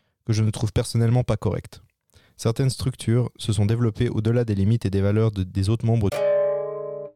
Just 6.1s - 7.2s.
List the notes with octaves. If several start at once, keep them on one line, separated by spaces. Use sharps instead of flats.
D3 F3 G#3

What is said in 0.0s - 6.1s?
que je ne trouve personnellement pas correctes. Certaines structures se sont développées au-delà des limites et des valeurs de- des autres membres